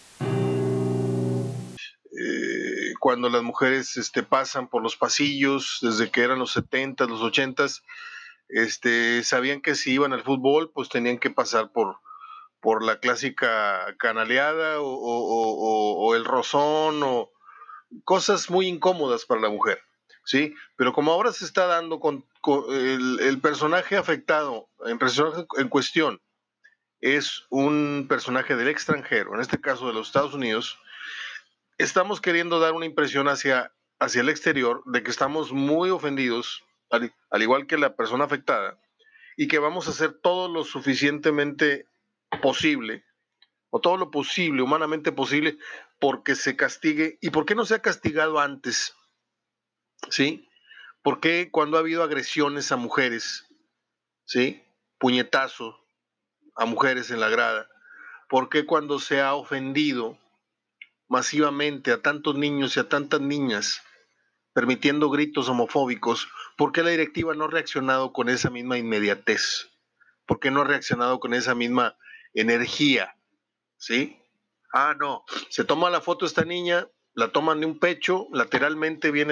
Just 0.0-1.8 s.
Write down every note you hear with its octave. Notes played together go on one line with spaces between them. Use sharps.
B2 D#3 F#3 G4 G#4